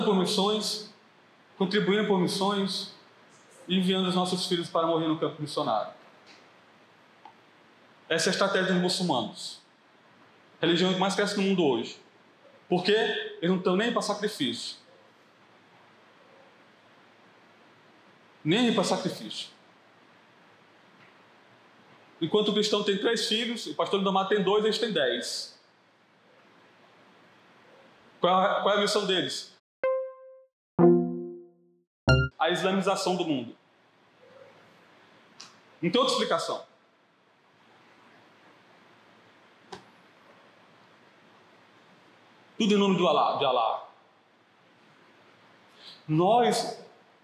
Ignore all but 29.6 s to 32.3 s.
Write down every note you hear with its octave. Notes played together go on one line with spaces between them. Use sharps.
C5
F3 B3 F4
D2 C3 F6